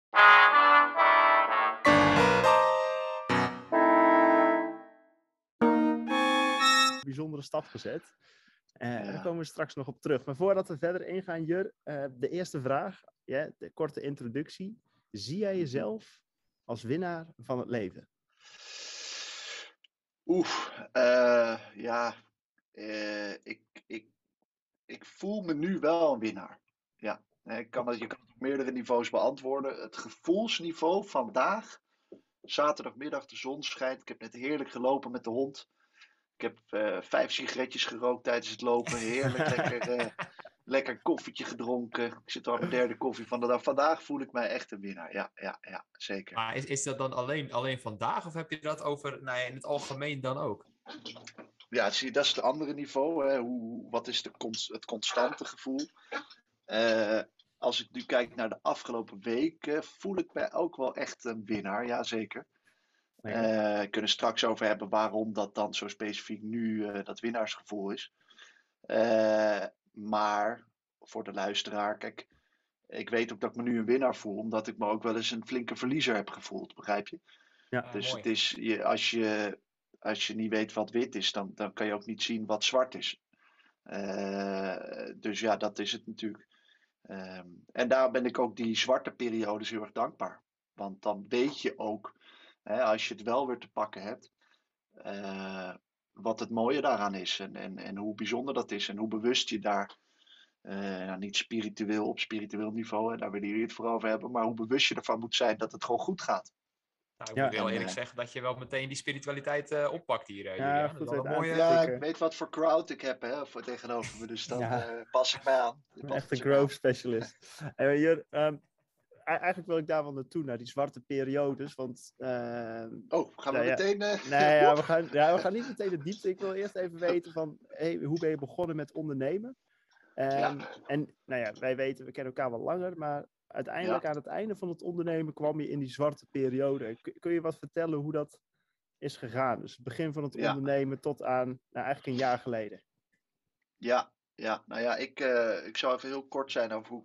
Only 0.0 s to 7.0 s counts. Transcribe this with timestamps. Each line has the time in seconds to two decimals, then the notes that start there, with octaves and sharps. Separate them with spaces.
0.14 A2 D#3 F#3 G#3
0.51 E2 D4
0.96 D#3 G3 A3 D4 E4
1.46 D#2 A2
1.85 G1 D#2 D4 D5 C#6 B6
2.16 B1 A#4 B4
2.44 C5 D#5 A5 A#5 D6
3.29 F#2 B2
3.72 D#3 A3 C4 D#4 E4
5.62 A#3 D#4 A#4
6.09 C4 D#4 G#5 C#6 A6
6.60 C4 E6 A#6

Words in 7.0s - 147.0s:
bijzondere stap gezet. Eh, Ja. Daar komen we straks nog op terug. Maar voordat we verder ingaan, Jur, eh, de eerste vraag, de korte introductie. Zie jij jezelf als winnaar van het leven? Oeh, eh, ja. eh, ik, ik, ik voel me nu wel een winnaar. Ja, ik kan je kan het op meerdere niveaus beantwoorden. Het gevoelsniveau vandaag, zaterdagmiddag, de zon schijnt. Ik heb net heerlijk gelopen met de hond. Ik heb eh, vijf sigaretjes gerookt tijdens het lopen. Heerlijk lekker, eh, lekker koffietje gedronken. Ik zit al aan mijn derde koffie van de dag. Vandaag voel ik mij echt een winnaar. Ja, ja, ja zeker. Maar is, is dat dan alleen, alleen vandaag of heb je dat over nou ja, in het algemeen dan ook? Ja, zie dat is het andere niveau. Hè? Hoe, wat is de het constante gevoel? Eh, als ik nu kijk naar de afgelopen weken, voel ik mij ook wel echt een winnaar. Jazeker. Nee. Eh, we kunnen straks over hebben waarom dat dan zo specifiek nu eh, dat winnaarsgevoel is. Eh, maar voor de luisteraar, kijk, ik weet ook dat ik me nu een winnaar voel, omdat ik me ook wel eens een flinke verliezer heb gevoeld, begrijp je? Ja. Dus mooi. het is, je, als je als je niet weet wat wit is, dan, dan kan je ook niet zien wat zwart is. Eh, dus ja, dat is het natuurlijk. Ehm, en daar ben ik ook die zwarte periodes heel erg dankbaar. Want dan weet je ook, hè, als je het wel weer te pakken hebt, eh, wat het mooie daaraan is. En, en, en hoe bijzonder dat is. En hoe bewust je daar, eh, nou, niet spiritueel op spiritueel niveau, hè, daar willen jullie het voor over hebben, maar hoe bewust je ervan moet zijn dat het gewoon goed gaat. Nou, ik Ja, moet heel eerlijk zeggen dat je wel meteen die spiritualiteit eh, oppakt hier. Ja, goed Dat een mooie, Ja, ik weet wat voor crowd ik heb hè, voor tegenover me, dus dan Ja. eh, pas ik mij aan. Echt een growth specialist. Ehm, e- eigenlijk wil ik daar wel naartoe, naar die zwarte periodes. Want ehm, Oh, gaan we ja. meteen... eh, nee, ja, we, gaan, ja, we gaan niet meteen de diepte. Ik wil eerst even weten van, hey, hoe ben je begonnen met ondernemen? Ehm, En nou ja, wij weten, we kennen elkaar wel langer, maar uiteindelijk aan het einde van het ondernemen kwam je in die zwarte periode. Kun, je wat vertellen hoe dat is gegaan? Dus het begin van het ondernemen tot aan, nou eigenlijk een jaar geleden. Ja, ja, nou ja, ik, eh, ik zou even heel kort zijn over hoe ik